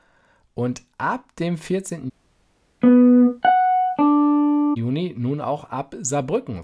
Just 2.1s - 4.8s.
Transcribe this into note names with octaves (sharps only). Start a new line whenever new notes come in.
B3
F#5
D4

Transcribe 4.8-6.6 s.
Juni nun auch ab Saarbrücken.